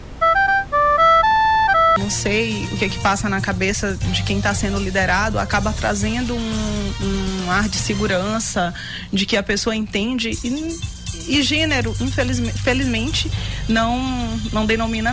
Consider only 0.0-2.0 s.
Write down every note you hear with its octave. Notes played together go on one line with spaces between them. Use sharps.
E5
G5
G5
D5
E5
A5
G5
E5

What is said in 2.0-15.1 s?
não sei o que que passa na cabeça de quem está sendo liderado acaba trazendo um, um, ar de segurança de que a pessoa entende e, e gênero infelizmente felizmente não não denomina